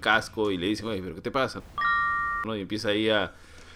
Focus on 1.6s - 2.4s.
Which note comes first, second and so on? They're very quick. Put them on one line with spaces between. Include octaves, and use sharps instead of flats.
D6 A#6 F6